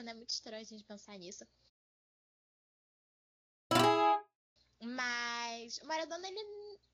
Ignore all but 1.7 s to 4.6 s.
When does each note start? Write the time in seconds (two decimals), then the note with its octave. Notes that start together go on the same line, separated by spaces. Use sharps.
3.71 E4
3.75 F4
3.79 G4
3.84 G#4